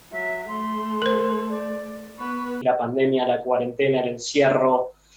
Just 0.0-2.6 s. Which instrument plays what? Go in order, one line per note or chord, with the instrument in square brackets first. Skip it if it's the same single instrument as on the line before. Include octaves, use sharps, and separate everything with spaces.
[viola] F#3 [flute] E5
[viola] A3 [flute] C6
[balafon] A#4 C5
[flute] D5
[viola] B3 B4 [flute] C#6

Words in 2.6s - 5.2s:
la pandemia, la cuarentena, el encierro,